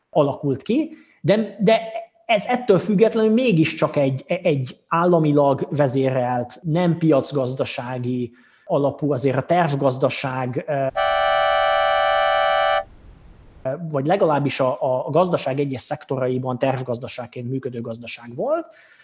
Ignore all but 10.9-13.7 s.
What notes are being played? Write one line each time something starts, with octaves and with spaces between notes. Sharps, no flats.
D5 E5 F#5 G5